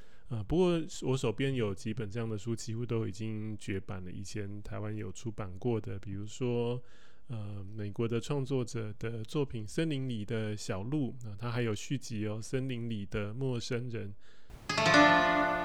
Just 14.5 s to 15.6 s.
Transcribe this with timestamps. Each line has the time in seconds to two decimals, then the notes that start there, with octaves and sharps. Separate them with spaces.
14.69 G#4
14.77 A3
14.86 F3
14.94 D4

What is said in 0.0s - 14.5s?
啊，不过我手边有几本这样的书，几乎都已经绝版了。以前台湾有出版过的，比如说。呃，美国的创作者的作品《森林里的小鹿》啊，它还有续集哦，《森林里的陌生人》